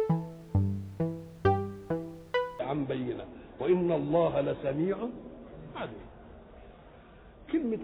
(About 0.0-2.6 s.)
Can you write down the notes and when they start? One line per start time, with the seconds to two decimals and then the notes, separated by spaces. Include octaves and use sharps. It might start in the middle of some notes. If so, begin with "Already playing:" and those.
Already playing: A4
0.10 E3
0.55 G2
1.00 E3
1.45 G2 G4
1.90 E3
2.34 B4